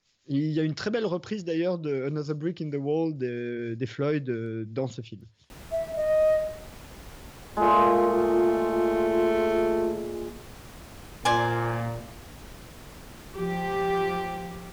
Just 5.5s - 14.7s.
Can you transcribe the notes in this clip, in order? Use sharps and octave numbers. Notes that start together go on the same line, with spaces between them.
E5
D#5
A#2 G#3 A3 F4
A#2 C5 D5 G#5
F3 G4